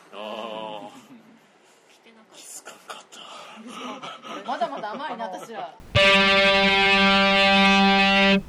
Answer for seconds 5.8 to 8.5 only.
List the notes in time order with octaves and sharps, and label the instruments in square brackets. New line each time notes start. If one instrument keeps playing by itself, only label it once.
[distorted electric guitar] G3 D5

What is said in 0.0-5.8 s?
ああ来てなかっ気づたかんかった。まだまだ甘いな私は。